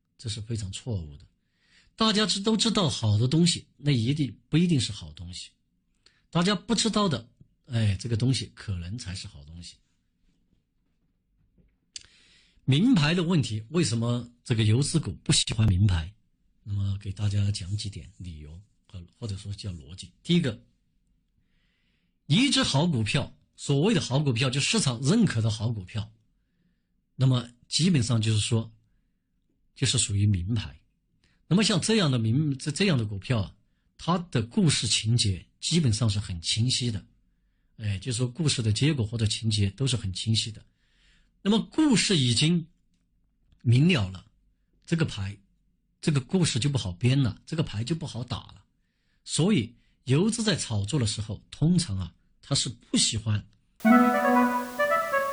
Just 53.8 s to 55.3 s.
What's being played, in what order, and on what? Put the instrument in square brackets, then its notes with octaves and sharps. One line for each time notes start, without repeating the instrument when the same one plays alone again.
[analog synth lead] A3 [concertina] F#5
[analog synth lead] B3 [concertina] E5
[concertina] E5
D5
C#5
B4
D5
E5
C#5